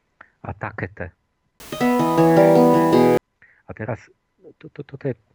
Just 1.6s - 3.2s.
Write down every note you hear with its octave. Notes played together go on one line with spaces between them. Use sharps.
D#5
B3 E5
E3 D#5
E3 C#5
G3 A#4
B3
E3
B2 G#4